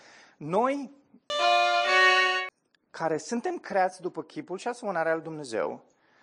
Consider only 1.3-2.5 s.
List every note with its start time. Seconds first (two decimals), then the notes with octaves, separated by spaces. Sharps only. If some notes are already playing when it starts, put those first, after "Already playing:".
Already playing: D5
1.40 F4
1.87 F#4 C#5